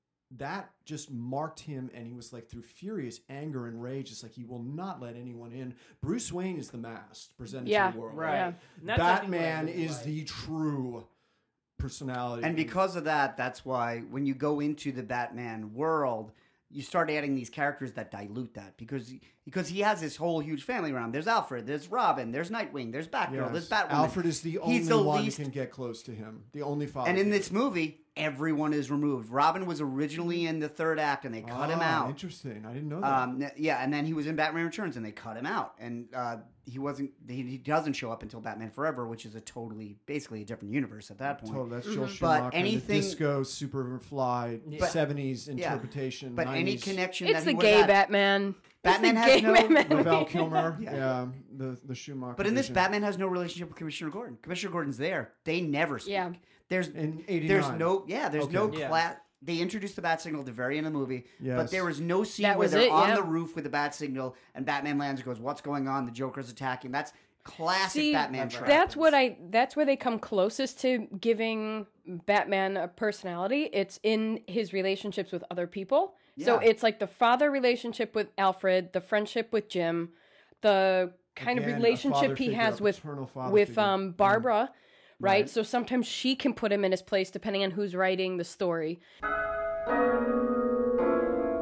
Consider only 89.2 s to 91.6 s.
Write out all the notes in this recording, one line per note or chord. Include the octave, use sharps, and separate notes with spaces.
G#4 E5 F#5
A#3 B3 C#4 D#5
F3 C#4 E4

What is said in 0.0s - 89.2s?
that just marked him and he was like through furious anger and rage it's like he will not let anyone in bruce wayne is the mask presented Yeah, to the world Right. Yeah. And that's, I think, what I batman is like. the true personality And because of that, that's why when you go into the Batman world, you start adding these characters that dilute that because because he has this whole huge family around. There's Alfred, there's Robin, there's Nightwing, there's Batgirl, Yes. there's Batwoman. alfred is the only the one least who can get close to him the only father And in this movie, everyone is removed. Robin was originally in the third act, and they cut him Ah, out. interesting i didn't know that Um, yeah, and then he was in Batman Returns, and they cut him out, and uh, he wasn't. He, he doesn't show up until Batman Forever, which is a totally, basically a different universe at that point. Totally, that's Joel Mm-hmm. But anything- the disco superfly But- 70s Yeah. interpretation. But any connection It's that the he gay have- Batman. Batman it's has no- Batman. With Val Kilmer, Yeah. yeah, the the Schumacher. But in this, vision. Batman has no relationship with Commissioner Gordon. Commissioner Gordon's there. They never speak. Yeah. There's In 89. there's no yeah. There's no Okay. Yeah. class. They introduced the bat signal at the very end of the movie, but Yes. there was no scene That where they're it, on yeah. the roof with the bat signal and Batman lands and goes, "What's going on?" The Joker's attacking. That's classic See, Batman. trope. that's what I. That's where they come closest to giving Batman a personality. It's in his relationships with other people. So it's like the father relationship with Alfred, the friendship with Jim, the kind Again, of relationship father he has with with um Barbara. Right? Right. so sometimes she can put him in his place depending on who's writing the story,